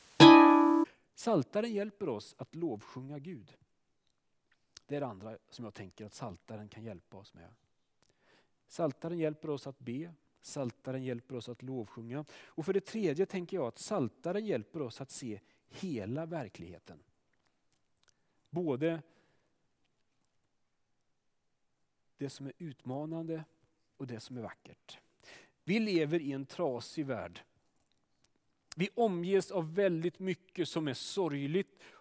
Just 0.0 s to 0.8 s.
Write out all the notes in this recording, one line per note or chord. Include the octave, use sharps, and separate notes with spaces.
D4 E4 D#5 G#5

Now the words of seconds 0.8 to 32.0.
Saltaren hjälper oss att lovsjunga Gud. Det är det andra som jag tänker att Saltaren kan hjälpa oss med. Saltaren hjälper oss att be, Saltaren hjälper oss att lovsjunga. Och för det tredje tänker jag att Saltaren hjälper oss att se hela verkligheten. Både det som är utmanande och det som är vackert. Vi lever i en trasig värld. Vi omges av väldigt mycket som är sorgligt